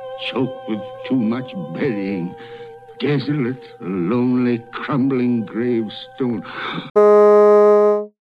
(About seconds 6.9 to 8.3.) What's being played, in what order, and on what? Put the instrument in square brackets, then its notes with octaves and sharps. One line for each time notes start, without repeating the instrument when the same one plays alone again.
[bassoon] G#3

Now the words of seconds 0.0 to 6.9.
Choked with too much burying. Desolate, lonely, crumbling gravestone.